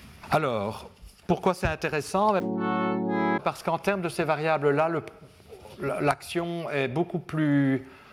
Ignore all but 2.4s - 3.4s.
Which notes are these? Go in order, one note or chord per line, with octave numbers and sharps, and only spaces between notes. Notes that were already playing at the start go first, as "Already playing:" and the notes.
Already playing: A2 F#3 C#4
F#4 A4
E4 G#4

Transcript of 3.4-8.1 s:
Parce qu'en termes de ces variables-là, l'action est beaucoup plus